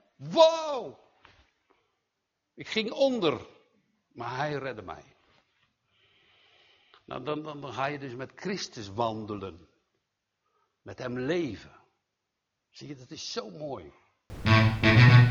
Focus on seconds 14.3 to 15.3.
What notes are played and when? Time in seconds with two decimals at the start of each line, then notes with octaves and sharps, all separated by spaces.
14.46 A2
14.83 A2
14.97 B2
15.09 B2